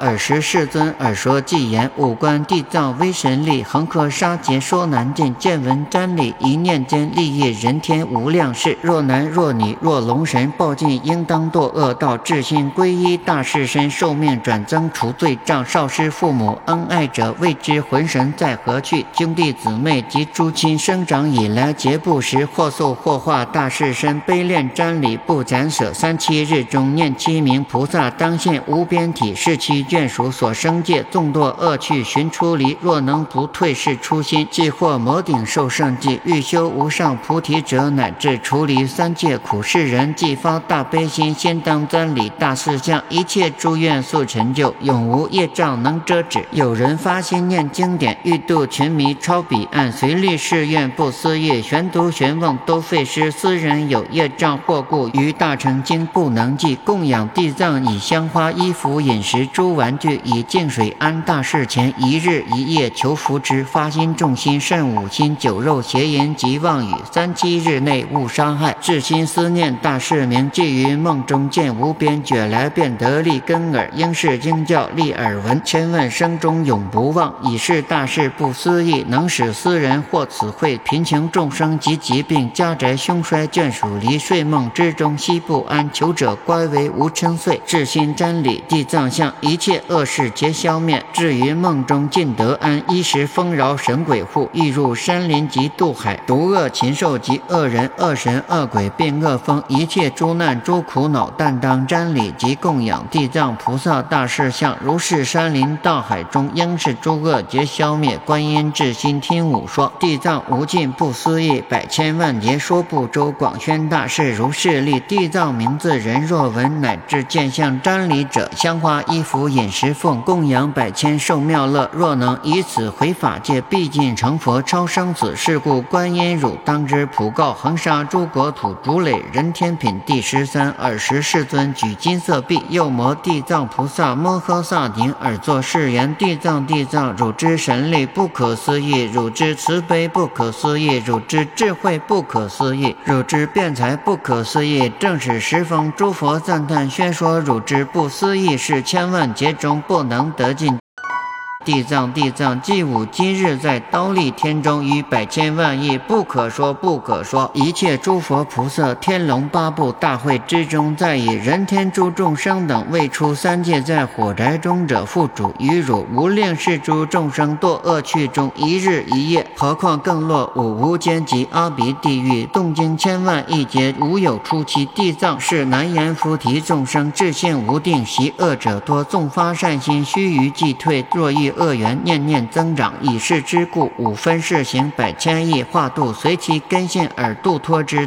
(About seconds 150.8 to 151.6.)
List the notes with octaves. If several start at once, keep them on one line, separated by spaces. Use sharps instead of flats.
F#6
C#6
B5